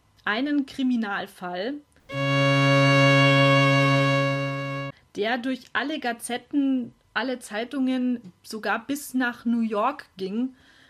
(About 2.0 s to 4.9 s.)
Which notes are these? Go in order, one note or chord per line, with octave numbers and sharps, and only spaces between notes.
C#3 C#5